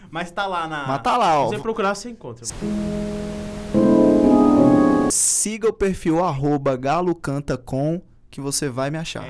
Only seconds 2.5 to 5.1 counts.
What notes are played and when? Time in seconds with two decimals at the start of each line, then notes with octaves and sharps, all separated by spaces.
2.61 E3 G#3
3.74 D3 G#3 A3 B3 E4 C5
4.24 B3 C4 D4 D#4 G#4
4.58 C3 F3 F#4 C#5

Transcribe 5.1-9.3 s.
Siga o perfil arroba galocantacom que você vai me achar.